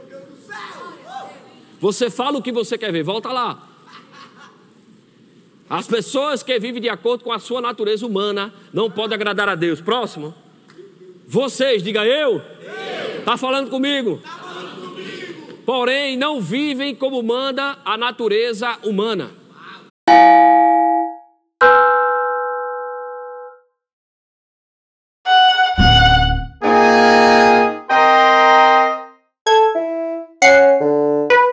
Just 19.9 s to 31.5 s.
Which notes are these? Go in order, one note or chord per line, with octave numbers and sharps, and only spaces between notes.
E4 F5 G#5
B4 G#5 C6 E6 F6 G6
F#5
D1 C#4 F#5
A#2 A#3 C4 D#4 G#4
C4 A#4 D#5 G5 A#5 C6
A4 G#6
E4
C#4 F#5 C7 C#7
D3
B4